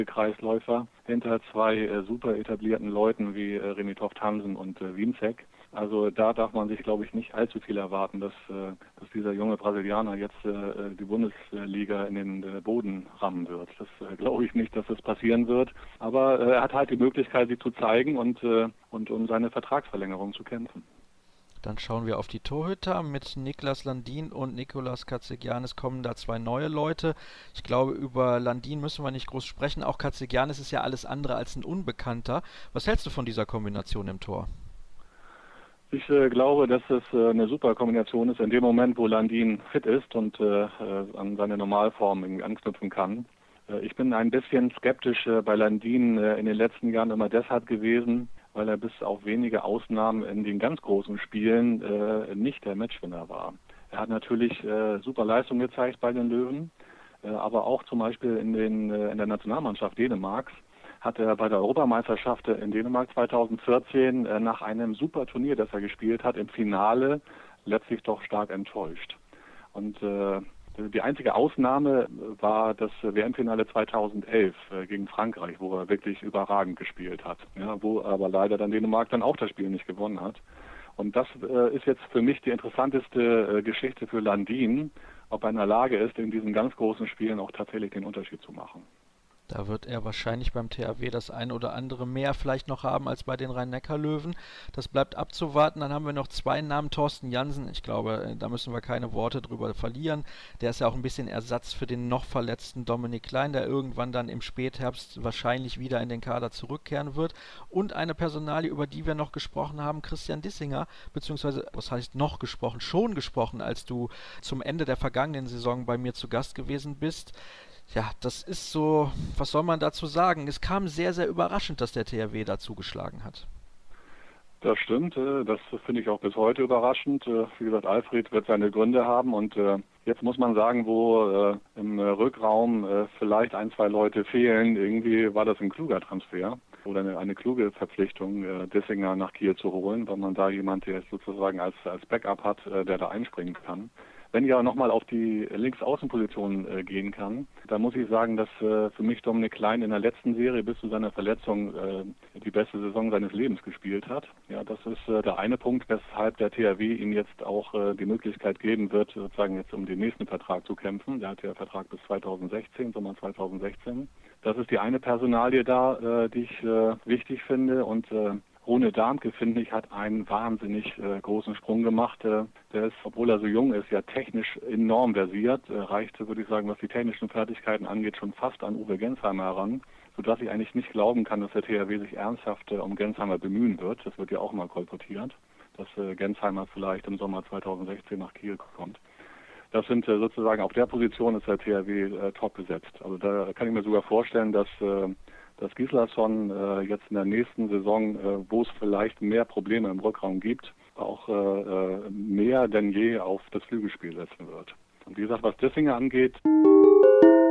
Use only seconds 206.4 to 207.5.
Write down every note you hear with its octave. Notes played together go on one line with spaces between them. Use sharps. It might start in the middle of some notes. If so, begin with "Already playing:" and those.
D#4
G4
G#4
C5
E4